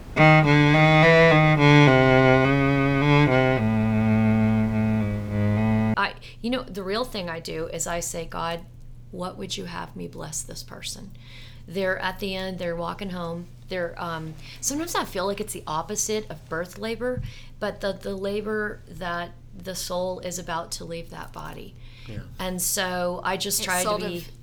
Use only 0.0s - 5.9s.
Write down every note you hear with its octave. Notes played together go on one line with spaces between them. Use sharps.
D#3
D3
D#3
E3
D#3
D3
C3
C#3
D3
C3
A2
A2
G#2
G#2
A2